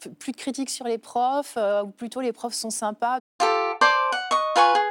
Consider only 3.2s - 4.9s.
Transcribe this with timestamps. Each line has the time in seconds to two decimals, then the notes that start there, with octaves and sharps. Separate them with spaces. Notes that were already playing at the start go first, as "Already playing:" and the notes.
3.40 F4 G4 A4
3.81 C5 D5 A5 D6
4.12 F#5
4.31 D#5 C#6
4.56 F4 B4 G#5 C#6
4.75 G#4